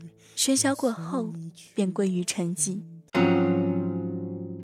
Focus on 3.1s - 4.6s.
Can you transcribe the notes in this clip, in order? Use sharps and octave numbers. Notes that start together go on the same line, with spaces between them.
G#2 F3 F#3 C4 C#4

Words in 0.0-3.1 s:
喧嚣过后，便归于沉寂，